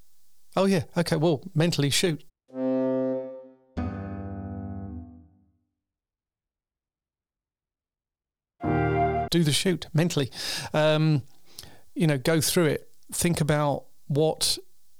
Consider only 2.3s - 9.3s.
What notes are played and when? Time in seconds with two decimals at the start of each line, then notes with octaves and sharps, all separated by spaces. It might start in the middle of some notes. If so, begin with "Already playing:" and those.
2.51 C3
3.77 E2 G2 B3
8.63 D#2 A#2 A#3 G4 F5